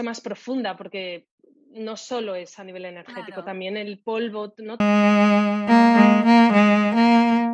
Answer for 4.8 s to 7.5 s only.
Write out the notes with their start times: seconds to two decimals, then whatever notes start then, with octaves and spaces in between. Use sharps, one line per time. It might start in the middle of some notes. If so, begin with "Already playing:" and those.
Already playing: G#3
5.68 A#3
5.96 G#3
6.25 A#3
6.53 G#3
6.95 A#3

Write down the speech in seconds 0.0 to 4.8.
más profunda porque no solo es a nivel energético, también el polvo, ¿no?